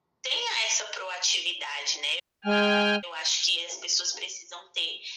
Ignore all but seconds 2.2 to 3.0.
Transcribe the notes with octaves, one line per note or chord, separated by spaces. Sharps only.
G#3 G5 G#5 F6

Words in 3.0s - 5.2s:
Eu acho que as pessoas precisam ter